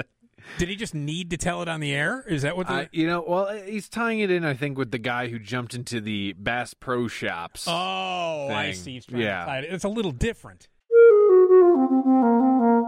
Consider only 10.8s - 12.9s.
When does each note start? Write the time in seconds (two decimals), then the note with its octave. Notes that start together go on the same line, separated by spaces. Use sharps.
10.91 A#4
11.10 G#4
11.29 F#4
11.48 F#4
11.61 F4
11.75 C4
11.89 C4
12.03 C4
12.22 A#3
12.40 C4
12.59 A#3